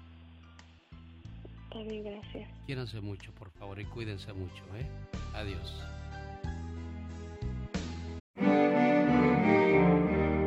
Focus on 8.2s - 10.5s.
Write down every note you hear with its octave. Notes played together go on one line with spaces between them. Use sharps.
D3 G3 B3 D4
F#3 B3 D4
D#2 D3 F#3 B3
A2 F#3 A#3 D#4 G4
D#2 D3 F3
D#2 D#3 G3